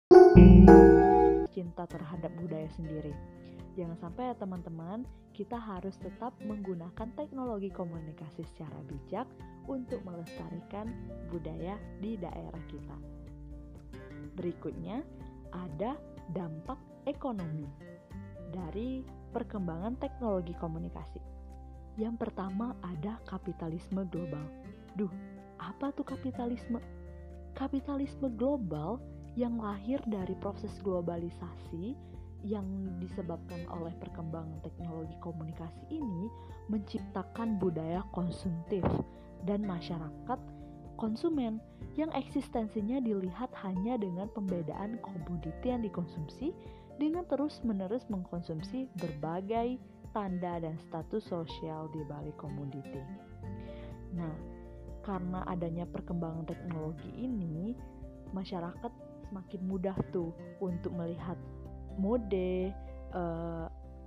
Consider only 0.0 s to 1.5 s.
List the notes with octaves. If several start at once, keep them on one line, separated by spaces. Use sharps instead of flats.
F4 F#4 G#4 F#5
A#1 F3 G3
E4 G4 A#4 F#5 G#5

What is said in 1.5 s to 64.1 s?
cinta terhadap budaya sendiri. Jangan sampai ya teman-teman, kita harus tetap menggunakan teknologi komunikasi secara bijak untuk melestarikan budaya di daerah kita. Berikutnya, ada dampak ekonomi dari perkembangan teknologi komunikasi. Yang pertama ada kapitalisme global. Duh, apa tuh kapitalisme? Kapitalisme global yang lahir dari proses globalisasi yang disebabkan oleh perkembangan teknologi komunikasi ini menciptakan budaya konsumtif dan masyarakat konsumen yang eksistensinya dilihat hanya dengan pembedaan komoditi yang dikonsumsi dengan terus-menerus mengkonsumsi berbagai tanda dan status sosial di balik komoditi. Nah, karena adanya perkembangan teknologi ini, masyarakat semakin mudah tuh untuk melihat mode, uh,